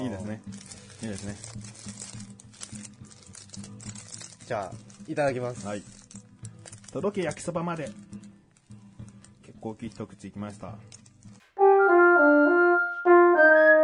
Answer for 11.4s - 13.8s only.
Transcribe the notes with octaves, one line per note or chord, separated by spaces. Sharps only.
G4 G#5
F6
F4
F6
D4
F4
F4
D#4 G6
G#6